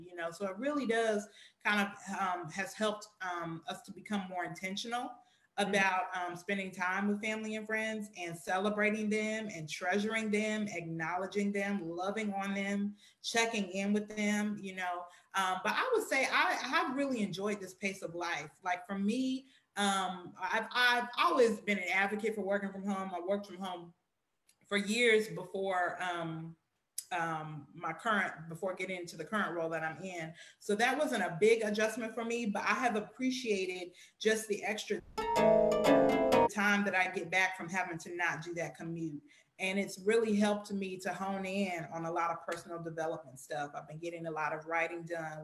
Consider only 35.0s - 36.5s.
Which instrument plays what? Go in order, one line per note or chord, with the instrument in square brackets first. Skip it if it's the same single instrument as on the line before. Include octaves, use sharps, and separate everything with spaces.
[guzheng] A4 A#5
E3 G#3 A3
D5
D3 F3 G3 C#4 D4 E4
C4 E4
G#2 D3 B3 A#4 D#5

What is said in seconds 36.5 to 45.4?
time that I get back from having to not do that commute. And it's really helped me to hone in on a lot of personal development stuff. I've been getting a lot of writing done.